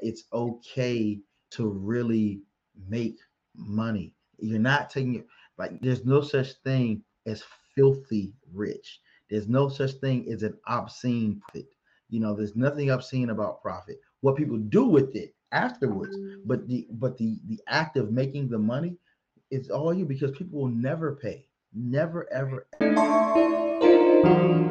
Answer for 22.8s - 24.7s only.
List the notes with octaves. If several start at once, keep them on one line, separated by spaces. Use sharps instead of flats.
A3 D4 D#4
E5 A5 C6 C#6
E4 D5
D4 D#4 F4 A#4 C5
E3 F#3 D4 F4 F#4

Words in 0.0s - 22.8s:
it's okay to really make money. You're not taking it like there's no such thing as filthy rich. There's no such thing as an obscene profit. You know, there's nothing obscene about profit. What people do with it afterwards, mm. but the but the the act of making the money is all you because people will never pay, never ever